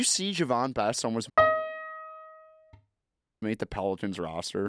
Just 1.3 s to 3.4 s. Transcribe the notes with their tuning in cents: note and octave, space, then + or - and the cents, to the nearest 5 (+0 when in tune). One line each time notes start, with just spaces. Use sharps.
D#5 +25